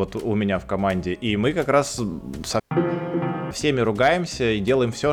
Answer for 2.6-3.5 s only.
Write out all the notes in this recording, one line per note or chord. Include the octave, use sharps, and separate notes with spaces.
D#3
F3
F3
D#3